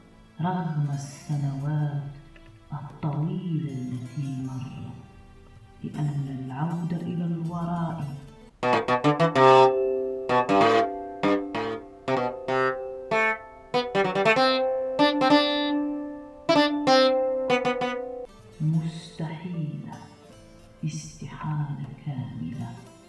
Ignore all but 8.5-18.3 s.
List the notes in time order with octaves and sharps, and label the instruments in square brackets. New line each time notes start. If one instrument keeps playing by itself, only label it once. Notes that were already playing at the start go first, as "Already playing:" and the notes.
[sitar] B2
A2
B2
D3
E3
C3
B2
G2
A2
G2
A2
C3
B2
C3
A3
B3
G3
F#3
G3
A3
C4
D4
C4
D4
E4
D4
C4
B3
B3
B3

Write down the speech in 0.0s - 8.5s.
رغم السنوات الطويلة التي مرت لأن العودة إلى الوراء